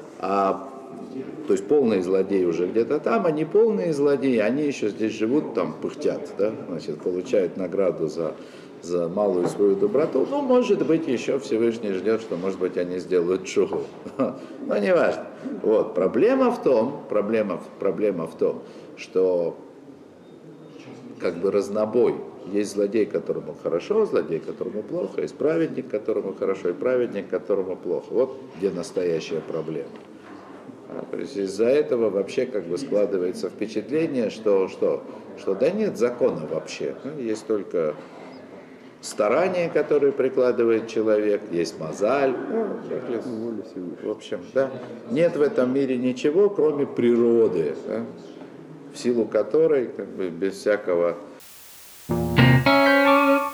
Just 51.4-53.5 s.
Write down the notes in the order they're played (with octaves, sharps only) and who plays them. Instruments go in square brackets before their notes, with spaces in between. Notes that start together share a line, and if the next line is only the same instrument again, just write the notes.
[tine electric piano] E2 A#2
[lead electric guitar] C3 A#3
[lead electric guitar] C#4 [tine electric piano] E5 A#5
[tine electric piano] C5 G6 B6
A5 C#6 D6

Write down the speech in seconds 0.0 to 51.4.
а то есть полные злодеи уже где-то там, а не полные злодеи, они еще здесь живут, там пыхтят, да, значит, получают награду за, за малую свою доброту. Ну, может быть, еще Всевышний ждет, что, может быть, они сделают шуху. Но не важно. Вот, проблема в том, проблема, проблема в том, что как бы разнобой есть злодей, которому хорошо, злодей, которому плохо, есть праведник, которому хорошо, и праведник, которому плохо. Вот где настоящая проблема. А, то есть из-за этого вообще как бы складывается впечатление, что, что, что да нет закона вообще. Ну, есть только старания, которые прикладывает человек, есть мозаль. Ну, в общем, да. Нет в этом мире ничего, кроме природы, да, в силу которой как бы, без всякого